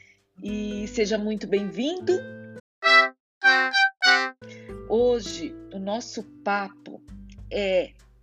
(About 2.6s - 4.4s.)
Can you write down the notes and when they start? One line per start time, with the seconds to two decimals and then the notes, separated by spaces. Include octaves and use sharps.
2.84 C4 G4 E5
3.44 C4 F#4 G5
3.73 G5
4.03 C4 G4 F#5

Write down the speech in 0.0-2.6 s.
E seja muito bem-vindo.